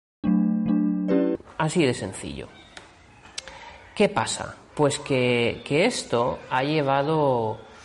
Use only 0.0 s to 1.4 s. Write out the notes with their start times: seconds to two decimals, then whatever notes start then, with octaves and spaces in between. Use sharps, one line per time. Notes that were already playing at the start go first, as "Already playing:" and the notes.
0.24 F#3 A3 D4
0.66 F#3 A3 D4
1.08 C#4 E4 G4 B4 D5